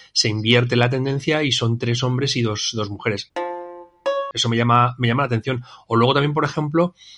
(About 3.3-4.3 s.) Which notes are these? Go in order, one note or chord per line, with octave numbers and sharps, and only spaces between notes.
F3
C#5